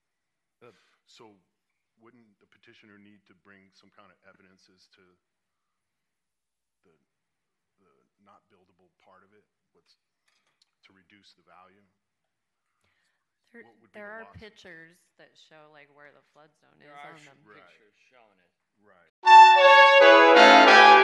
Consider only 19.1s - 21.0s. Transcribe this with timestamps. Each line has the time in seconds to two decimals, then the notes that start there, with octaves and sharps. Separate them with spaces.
19.25 F#4 A5
19.57 C#5
20.00 E4 G#4 B4
20.35 A3 C#4 D#4 F4 E5 F5
20.66 G4 B4 G#5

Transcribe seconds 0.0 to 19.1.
a So wouldn't the petitioner need to bring some kind of evidence as to the, the not buildable part of it? What's, to reduce the value? There, What would be there the are losses? pictures that show like where the flood zone is There are on sh- them. Right. pictures showing it, Right.